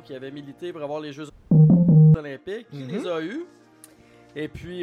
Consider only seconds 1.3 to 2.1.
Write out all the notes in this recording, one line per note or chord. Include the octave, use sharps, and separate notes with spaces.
D#3
F3
D#3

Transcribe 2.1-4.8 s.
Olympiques, qui les a eus. Et puis,